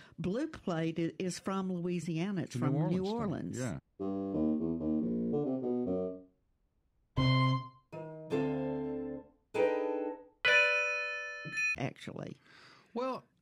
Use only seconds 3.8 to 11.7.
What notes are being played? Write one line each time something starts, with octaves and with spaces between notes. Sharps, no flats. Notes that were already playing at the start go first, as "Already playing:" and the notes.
G2
D#2
E2
D#2
A#1
D3
C3
B2
F#2
C3 C6
D#3
D2 D3 C4 A4 F5
D4 D#4 G#4 A4 B4 G5
B4 D5 E6 A6 D#7
A6 D#7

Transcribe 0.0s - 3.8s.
blue plate is from Louisiana. It's a from New Orleans New Orleans, yeah.